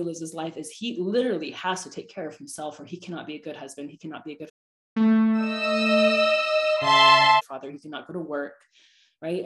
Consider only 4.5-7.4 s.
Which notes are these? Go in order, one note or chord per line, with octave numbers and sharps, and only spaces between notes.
A3
D#5 E6
C#3 E5 A5 C6